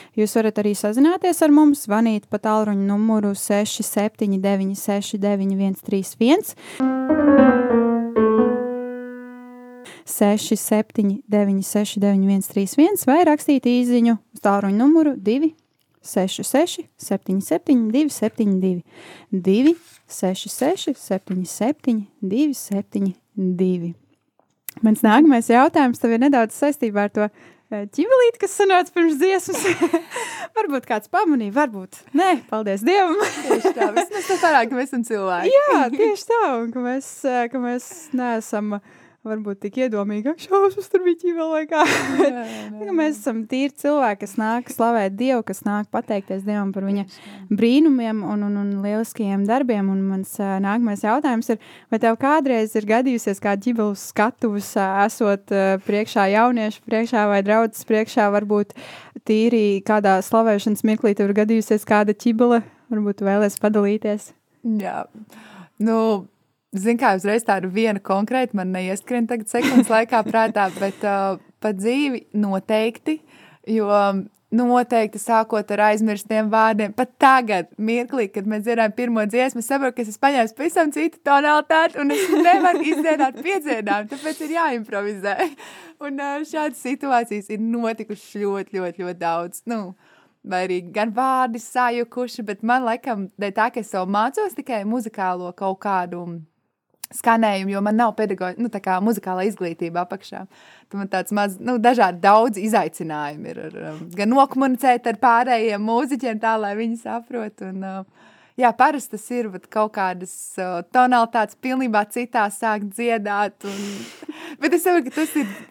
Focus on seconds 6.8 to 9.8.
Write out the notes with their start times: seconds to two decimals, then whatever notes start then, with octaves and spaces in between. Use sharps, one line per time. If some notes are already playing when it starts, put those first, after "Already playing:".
Already playing: C4
7.09 D#4
7.18 D4
7.28 C#4
7.38 C4
7.48 B3
7.70 A#3
8.16 A3
8.38 B3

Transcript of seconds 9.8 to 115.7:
679 69 131 vai rakstīt īziņu uz tālruņa numuru 2 66, 77, 272, 2, 66, 77, 272 divi. Mans nākamais jautājums tev ir nedaudz saistībā ar to eh, ķivelīti, kas sanāca pirms dziesmas. varbūt kāds pamanīja, varbūt. Nē, paldies Dievam. tieši tā, vismaz tā parāda, ka mēs esam cilvēki. Jā, tieši tā, un ka mēs, eh, ka mēs neesam uh, varbūt tik iedomīgi, ka šausmas tur bija ķīvēl vai kā. mēs esam tīri cilvēki, kas nāk slavēt Dievu, kas nāk pateikties Dievam par viņa brīnumiem un, un, un lieliskajiem darbiem. Un mans uh, nākamais jautājums ir, vai tev kādreiz ir gadījusies kā ģibeles skatuves, uh, esot uh, priekšā jauniešu priekšā vai draudzes priekšā, varbūt tīri kādā slavēšanas mirklī tev ir gadījusies kāda ķibele, varbūt vēlēs padalīties? Jā, nu, Zinu, kā uzreiz tādu vienu konkrētu man neieskrien tagad sekundes laikā prātā, bet uh, pa dzīvi noteikti, jo noteikti sākot ar aizmirstiem vārdiem, pat tagad, mirklī, kad mēs dzirdējām pirmo dziesmu, saprotu, ka es paņēmis pavisam citu tonalitāti un es nevaru izdziedāt piedziedājumu, tāpēc ir jāimprovizē. Un uh, šādas situācijas ir notikušas ļoti, ļoti, ļoti daudz. Nu, vai arī gan vārdi sajukuši, bet man laikam, tā, ka es jau mācos tikai muzikālo kaut kādu skanējumu, jo man nav pedagoģa, nu, tā kā muzikālā izglītība apakšā. Tad man tāds maz, nu, dažādi daudz izaicinājumi ir. Ar, um, gan nokomunicēt ar pārējiem mūziķiem tā, lai viņi saprot. Un, uh, jā, parasti tas ir bet kaut kādas uh, tonalitātes pilnībā citā sāk dziedāt. Un, bet es saprotu, ka tas ir